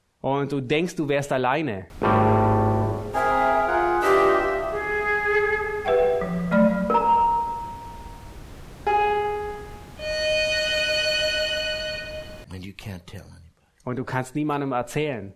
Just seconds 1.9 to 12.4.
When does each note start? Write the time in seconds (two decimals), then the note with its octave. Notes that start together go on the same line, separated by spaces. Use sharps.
2.02 G#1 A2 G3
3.14 C4 G#4 A#4 E5
3.68 F4 G#4 F#5
4.02 E3 D4 F4 G4 D#5 E5
4.71 G#4
5.85 G4 B4 E5 F#5 G5
6.21 F3
6.51 F#3 A3 D5 B5
6.90 A#4 A#5
8.87 G#4
10.01 D#5 F#6